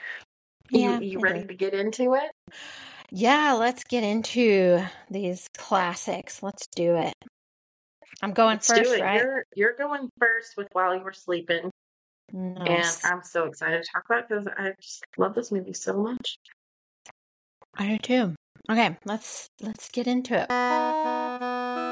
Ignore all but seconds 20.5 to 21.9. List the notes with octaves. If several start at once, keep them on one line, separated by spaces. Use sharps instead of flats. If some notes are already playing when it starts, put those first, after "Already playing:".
Already playing: B3 B5
D#4
B3
B3
E4